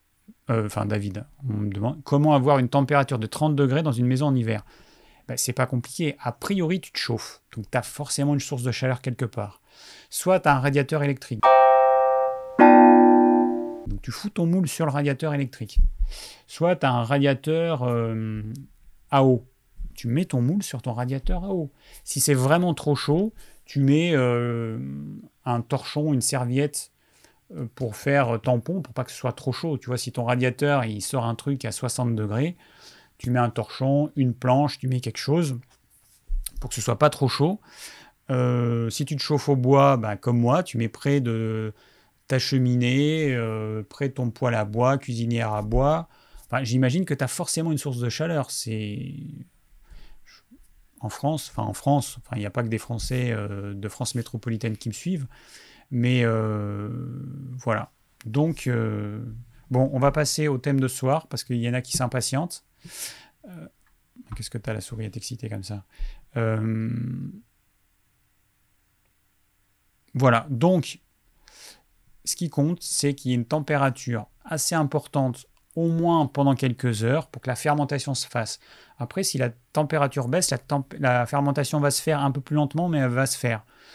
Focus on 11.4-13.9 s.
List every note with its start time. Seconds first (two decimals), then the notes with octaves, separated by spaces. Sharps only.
11.43 C5 E5 G5 A#5 D6
12.59 B3 D#4 F4 D5 G5 A5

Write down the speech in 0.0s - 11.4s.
euh, enfin David, on me demande comment avoir une température de 30 degrés dans une maison en hiver? Ben, c'est pas compliqué. A priori, tu te chauffes. Donc, tu as forcément une source de chaleur quelque part. Soit tu as un radiateur électrique.